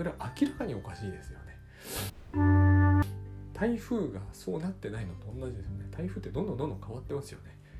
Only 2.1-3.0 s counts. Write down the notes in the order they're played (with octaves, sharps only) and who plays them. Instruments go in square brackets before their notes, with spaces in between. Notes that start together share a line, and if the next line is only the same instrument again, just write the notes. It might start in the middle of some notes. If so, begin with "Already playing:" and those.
[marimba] F#2 [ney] D4